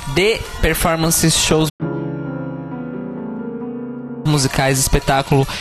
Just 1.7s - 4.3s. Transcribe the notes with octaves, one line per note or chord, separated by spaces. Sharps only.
C#2 C#3 E3 D4
C4
B3
G3
A3
A#3
B3
A#3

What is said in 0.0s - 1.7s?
de performances, shows